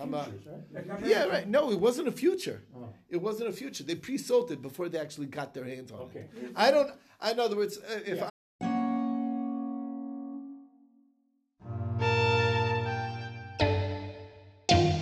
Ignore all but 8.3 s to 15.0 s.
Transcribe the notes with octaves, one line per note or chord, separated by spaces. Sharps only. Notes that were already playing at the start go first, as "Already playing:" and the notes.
A#3 C#4 F#5
G2 A#2
A#4 A5
G5
G2 D4 A4 D#7
F#2 D#3 F4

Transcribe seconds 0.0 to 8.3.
I'm a Futures, right? Like a yeah, right. No, it wasn't a future. Oh. It wasn't a future. They pre-sold it before they actually got their hands on Okay. it. I don't. In other words, uh, if Yeah.